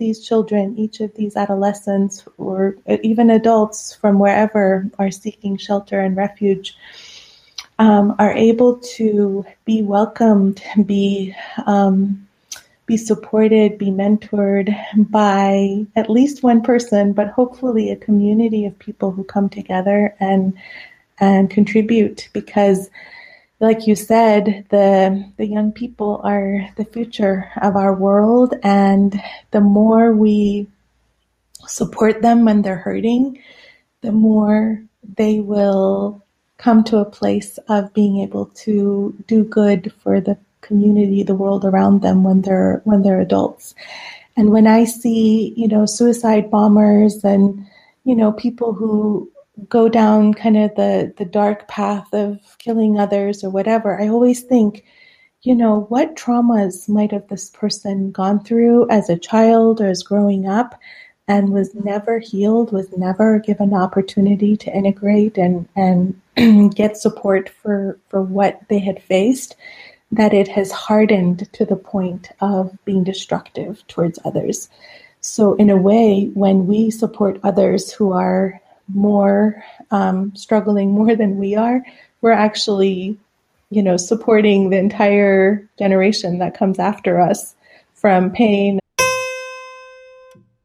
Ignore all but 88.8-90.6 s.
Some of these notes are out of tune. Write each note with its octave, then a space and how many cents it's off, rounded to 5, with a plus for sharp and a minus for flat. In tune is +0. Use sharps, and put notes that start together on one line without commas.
C5 -25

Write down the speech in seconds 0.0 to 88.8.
these children, each of these adolescents, or even adults from wherever are seeking shelter and refuge um, are able to be welcomed, be um, be supported, be mentored by at least one person, but hopefully a community of people who come together and and contribute because like you said, the the young people are the future of our world and the more we support them when they're hurting, the more they will come to a place of being able to do good for the community, the world around them when they're when they're adults. And when I see, you know, suicide bombers and, you know, people who go down kind of the, the dark path of killing others or whatever, I always think, you know, what traumas might have this person gone through as a child or as growing up and was never healed, was never given opportunity to integrate and, and get support for, for what they had faced, that it has hardened to the point of being destructive towards others. So, in a way, when we support others who are more um, struggling more than we are, we're actually, you know, supporting the entire generation that comes after us from pain